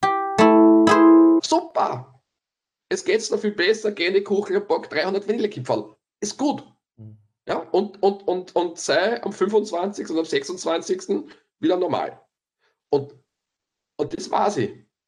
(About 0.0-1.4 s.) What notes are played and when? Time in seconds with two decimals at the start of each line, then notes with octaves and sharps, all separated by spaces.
0.03 G4
0.38 A3 E4
0.87 E4 G#4 C5